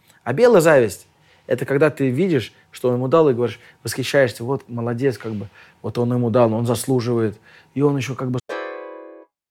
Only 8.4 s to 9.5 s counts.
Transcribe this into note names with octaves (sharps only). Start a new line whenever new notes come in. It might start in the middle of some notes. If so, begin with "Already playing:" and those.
E4 F#4 G#4 B4 C5 D5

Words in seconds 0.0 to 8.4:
А белая зависть– это когда ты видишь, что он ему дал, и говоришь, восхищаешься, вот молодец, как бы, вот он ему дал, он заслуживает. И он еще как бы